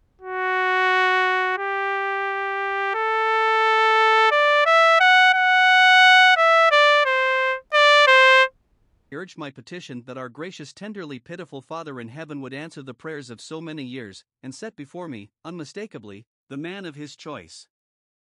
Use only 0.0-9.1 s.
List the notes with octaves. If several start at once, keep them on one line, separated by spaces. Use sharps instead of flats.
F#4
G4
A4
D5
E5
F#5
F#5
E5
D5
C5
D5
C5